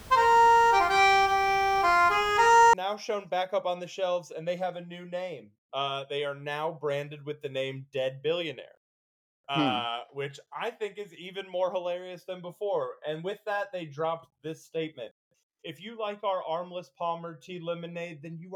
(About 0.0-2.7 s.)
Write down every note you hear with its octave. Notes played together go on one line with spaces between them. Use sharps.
C5
A#4
G4
F4
G4
G4
F4
G#4
A#4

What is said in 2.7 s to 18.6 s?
now shown back up on the shelves and they have a new name. Uh, they are now branded with the name Dead Billionaire, uh, hmm. which I think is even more hilarious than before. And with that, they dropped this statement. If you like our Armless Palmer tea lemonade, then you